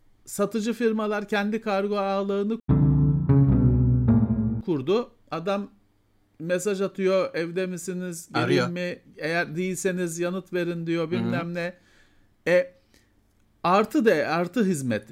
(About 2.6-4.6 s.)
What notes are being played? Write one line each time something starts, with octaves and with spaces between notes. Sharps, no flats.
C2 F2 D3
C#3
C2 B2
A2 G#3 A#3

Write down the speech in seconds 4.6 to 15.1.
kurdu. Adam mesaj atıyor evde misiniz Arıyor. mi eğer değilseniz yanıt verin diyor bilmem ne. E artı de artı hizmet